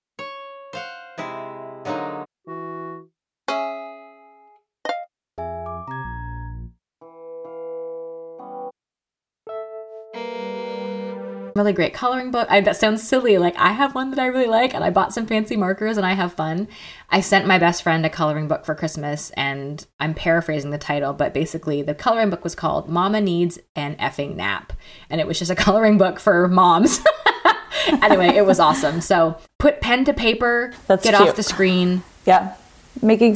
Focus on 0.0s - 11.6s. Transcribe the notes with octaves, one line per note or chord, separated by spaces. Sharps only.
C#5
C5 F5 F#5
C3 G#3 E4
D3 F#3 G#3 A#3 D#4
E3 F#4
C#4 G#4 E5
D#5 F5
F2 G#4 E5 G#5
D6
C3 A#5 G#6
A#1
E3
E3 F5
G3 B3 C#4
A4 E5
G3 A#3 B4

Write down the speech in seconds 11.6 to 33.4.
really great coloring book I, that sounds silly like i have one that i really like and i bought some fancy markers and i have fun i sent my best friend a coloring book for christmas and i'm paraphrasing the title but basically the coloring book was called mama needs an effing nap and it was just a coloring book for moms. anyway, it was awesome. So put pen to paper, That's get cute. off the screen, Yeah. Making